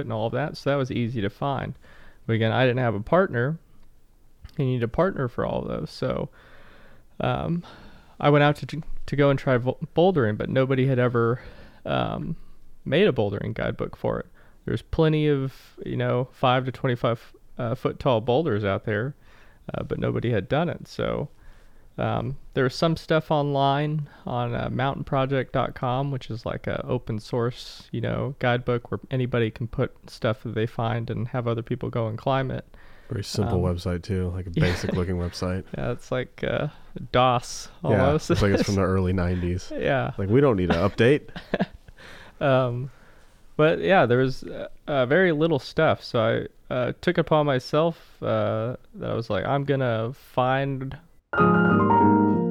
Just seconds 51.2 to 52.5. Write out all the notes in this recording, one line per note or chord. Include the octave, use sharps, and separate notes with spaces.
F6
G#2 F3 G#3 D#6
F6
F6
G#2 G3 A#3 D#6
C6
A#5
G#2 G3 A#3
F3 A#3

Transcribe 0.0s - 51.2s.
it, and all of that. So that was easy to find. But again, I didn't have a partner. You need a partner for all of those. So um, I went out to to go and try bouldering, but nobody had ever um, made a bouldering guidebook for it. There's plenty of you know five to twenty five uh, foot tall boulders out there, uh, but nobody had done it. So um, there's some stuff online on uh, mountainproject.com, which is like a open source you know guidebook where anybody can put stuff that they find and have other people go and climb it. Very simple Um, website too, like a yeah. basic looking website. Yeah, it's like uh, DOS Yeah, it's like it's from the early '90s. yeah. Like we don't need an update. Um, but yeah, there was uh, uh, very little stuff. So I uh, took upon myself uh, that I was like, I'm gonna find,